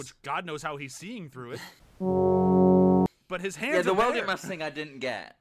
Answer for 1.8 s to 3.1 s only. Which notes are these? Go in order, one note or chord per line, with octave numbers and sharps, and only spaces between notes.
F#2 C#3 F#3